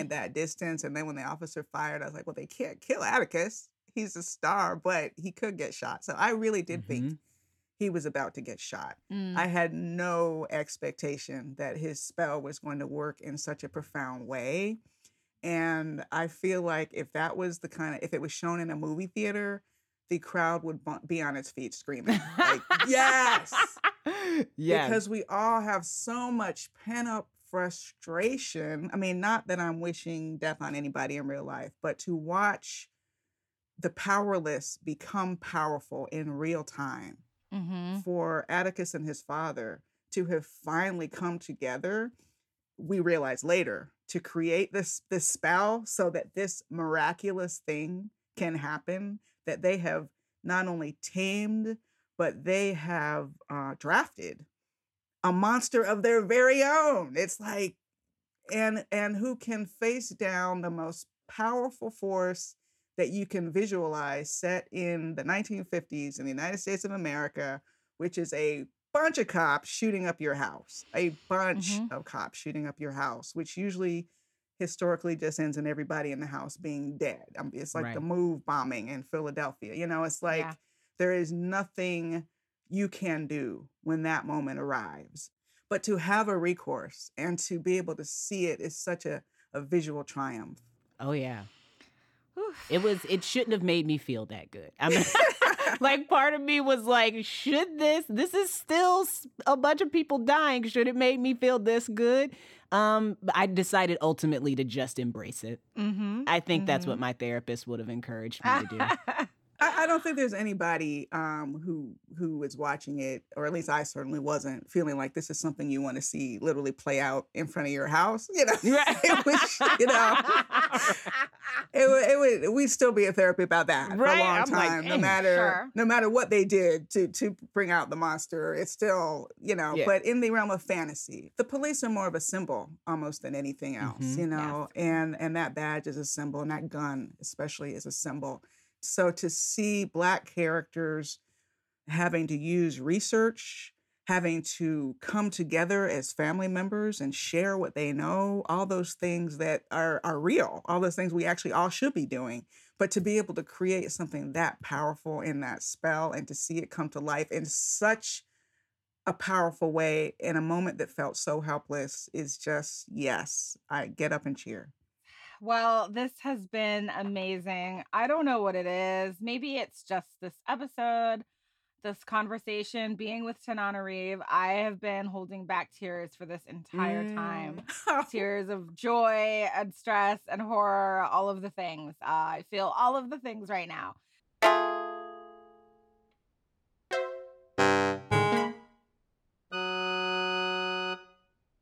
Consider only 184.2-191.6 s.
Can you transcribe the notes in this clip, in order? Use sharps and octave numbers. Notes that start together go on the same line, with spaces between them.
A3 F4 G#4
F#4 C5 E5
G2 C3
A2 D3 D#3 G#3
A#3 B5
F#3 D#6 F#6